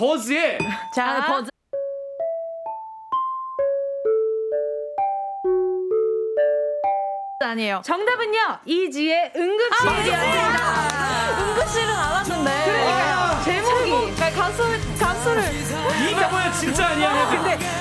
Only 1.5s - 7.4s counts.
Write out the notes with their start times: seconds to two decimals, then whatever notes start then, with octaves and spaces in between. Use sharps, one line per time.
1.73 C#5
2.20 E5
2.66 A5
3.12 C6
3.59 C#5
4.05 A4
4.52 D5
4.98 G5
5.44 F#4
5.91 A4
6.37 D5
6.84 G5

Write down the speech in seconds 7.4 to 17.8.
아니에요. 정답은요. 이지의 응급실이었습니다. 아, 응급실은 알았는데. 그러니까요. 아, 제목이 가수 가수를 이게 뭐야 진짜 아니야. 근데